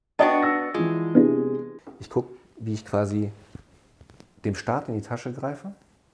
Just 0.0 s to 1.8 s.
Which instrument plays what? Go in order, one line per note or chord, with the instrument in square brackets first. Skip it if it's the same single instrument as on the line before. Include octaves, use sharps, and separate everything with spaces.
[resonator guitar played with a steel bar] B3 D4 F#4 [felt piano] D#5 G5 A5
[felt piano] E6 A#6
[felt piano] E3 F4 [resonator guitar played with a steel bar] G#3
[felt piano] C3 G#4 [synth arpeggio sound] B3 D4 E4